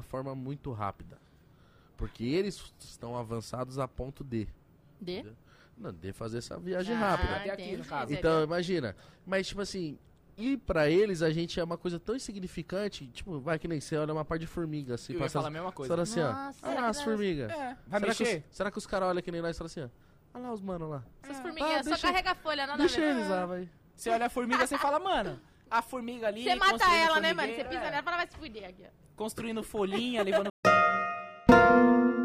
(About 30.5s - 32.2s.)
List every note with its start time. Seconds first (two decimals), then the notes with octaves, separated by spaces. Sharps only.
30.65 D#5 F5
31.49 A#3 B3 F4